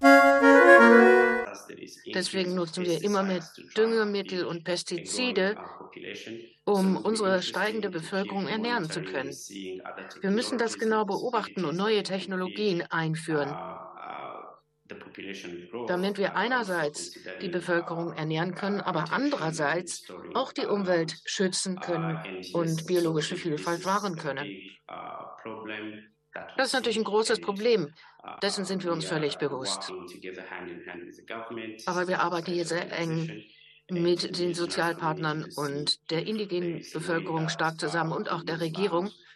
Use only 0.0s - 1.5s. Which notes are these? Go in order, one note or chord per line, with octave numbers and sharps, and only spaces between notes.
C#4 F5
C#4
C#4 A#4
B4
F4
C#5
A#3 A#4
B4
F#4
B4
A#3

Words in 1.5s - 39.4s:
Deswegen nutzen wir immer mehr Düngemittel und Pestizide, um unsere steigende Bevölkerung ernähren zu können. Wir müssen das genau beobachten und neue Technologien einführen, damit wir einerseits die Bevölkerung ernähren können, aber andererseits auch die Umwelt schützen können und biologische Vielfalt wahren können. Das ist natürlich ein großes Problem. Dessen sind wir uns völlig bewusst. Aber wir arbeiten hier sehr eng mit den Sozialpartnern und der indigenen Bevölkerung stark zusammen und auch der Regierung,